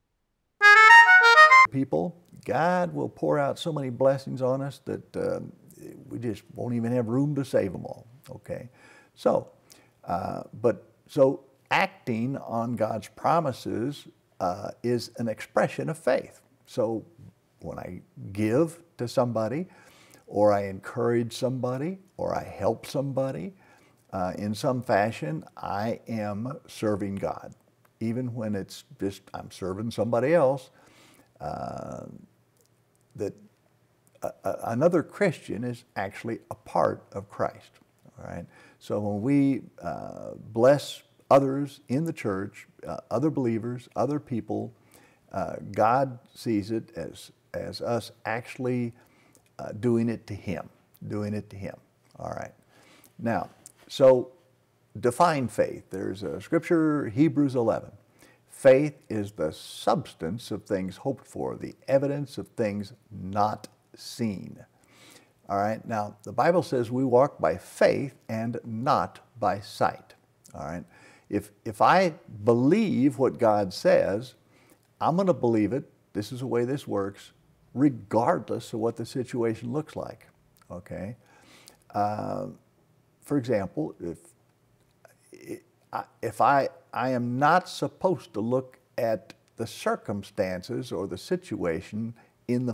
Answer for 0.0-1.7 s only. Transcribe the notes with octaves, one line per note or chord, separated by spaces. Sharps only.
G#4
A4
A#5
F#5
A#4
D#5
C6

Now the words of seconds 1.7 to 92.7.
people, God will pour out so many blessings on us that uh, we just won't even have room to save them all. Okay, so uh, but so acting on God's promises uh, is an expression of faith. So when I give to somebody, or I encourage somebody, or I help somebody uh, in some fashion, I am serving God. Even when it's just I'm serving somebody else, uh, that a, a, another Christian is actually a part of Christ. All right. So when we uh, bless others in the church, uh, other believers, other people, uh, God sees it as as us actually uh, doing it to Him, doing it to Him. All right. Now, so define faith. There's a scripture, Hebrews 11. Faith is the substance of things hoped for, the evidence of things not seen. All right, now the Bible says we walk by faith and not by sight. All right, if, if I believe what God says, I'm going to believe it. This is the way this works, regardless of what the situation looks like. Okay? Uh, for example, if, if I, I am not supposed to look at the circumstances or the situation in the